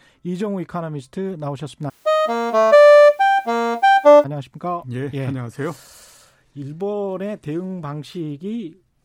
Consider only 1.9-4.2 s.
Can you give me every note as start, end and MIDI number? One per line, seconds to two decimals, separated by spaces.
2.06 2.25 75
2.28 2.49 58
2.53 2.70 57
2.72 3.08 74
3.20 3.38 79
3.47 3.74 58
3.83 3.97 79
4.05 4.19 62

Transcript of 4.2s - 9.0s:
안녕하십니까? 예, 예. 안녕하세요. 일본의 대응 방식이